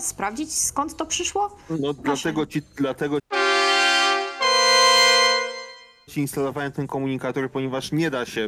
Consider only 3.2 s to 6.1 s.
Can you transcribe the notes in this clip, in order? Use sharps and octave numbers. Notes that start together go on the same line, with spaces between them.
C#4 F4 G4
A#3 B4 C5 C6